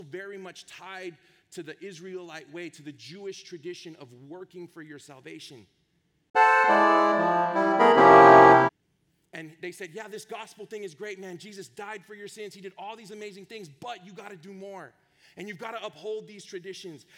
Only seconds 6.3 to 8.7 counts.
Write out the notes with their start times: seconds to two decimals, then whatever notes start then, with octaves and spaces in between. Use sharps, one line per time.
6.36 A4 C5 F#5 A5
6.69 G#3 E4 D5
7.18 F3
7.55 G3 E4
7.79 A3 B3 G#4 A#4 B5
7.96 C3 F3 A#3 C#4 E4 G4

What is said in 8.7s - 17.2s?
And they said, Yeah, this gospel thing is great, man. Jesus died for your sins. He did all these amazing things, but you got to do more. And you've got to uphold these traditions.